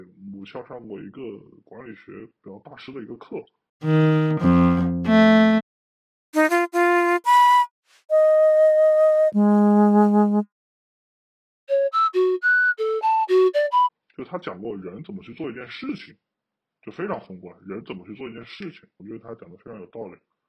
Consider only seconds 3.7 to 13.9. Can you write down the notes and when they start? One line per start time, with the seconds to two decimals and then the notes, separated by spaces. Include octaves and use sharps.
3.84 D#3
4.41 F2
5.07 A3
6.35 D#4
6.50 F4
6.73 F4
7.25 B5
8.10 D#5
9.34 G#3
11.69 C#5
11.93 E6
12.14 F#4
12.42 F#6
12.78 A4
13.02 A5
13.29 F#4
13.54 D5
13.72 B5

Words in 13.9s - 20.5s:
就他讲过人怎么去做一件事情，就非常宏观。人怎么去做一件事情，我觉得他讲的非常有道理。